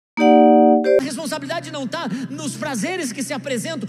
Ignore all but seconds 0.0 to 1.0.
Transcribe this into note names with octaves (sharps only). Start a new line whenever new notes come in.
A#3 D#4 G4 D5 F#5
G4 C5 D5